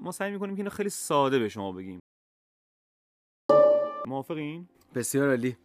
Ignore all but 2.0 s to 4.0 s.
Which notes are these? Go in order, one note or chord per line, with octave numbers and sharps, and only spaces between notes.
D5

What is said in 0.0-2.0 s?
ما سعی می‌کنیم که اینو خیلی ساده به شما بگیم.